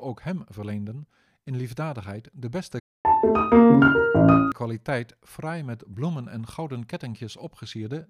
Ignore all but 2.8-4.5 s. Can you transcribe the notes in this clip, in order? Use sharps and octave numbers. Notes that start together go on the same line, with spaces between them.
A5
A3
D#6
A#3
C#3
F6
A#4
A1
D#6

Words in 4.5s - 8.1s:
kwaliteit fraai met bloemen en gouden kettingjes opgesierde